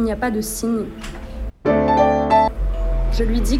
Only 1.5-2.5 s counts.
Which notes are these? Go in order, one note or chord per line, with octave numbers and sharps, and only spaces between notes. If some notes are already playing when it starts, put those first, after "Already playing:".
D2 D3 A3 C4 A4 D5
A5
D5 G5
E5 A5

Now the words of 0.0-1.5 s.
n'y a pas de signe.